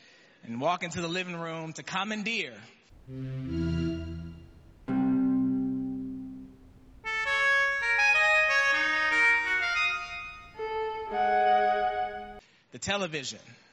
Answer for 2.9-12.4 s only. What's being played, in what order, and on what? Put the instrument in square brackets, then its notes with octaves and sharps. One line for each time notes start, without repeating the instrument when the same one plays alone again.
[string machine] C3
E2 E4 F6
[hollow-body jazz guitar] C3 G3
[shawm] A4
C#5
A#4
G#5
D#5
C#5
D#4
A#4
F#4
F5
D#6
[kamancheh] A4
G#3 F#5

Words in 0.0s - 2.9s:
and walk into the living room to commandeer